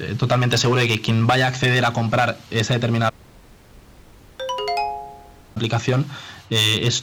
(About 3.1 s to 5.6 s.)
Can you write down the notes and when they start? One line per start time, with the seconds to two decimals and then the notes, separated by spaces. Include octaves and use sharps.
4.40 C5
4.49 B5
4.58 G#4
4.68 F5
4.77 G#5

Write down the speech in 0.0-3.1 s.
totalmente seguro de que quien vaya a acceder a comprar esa determinada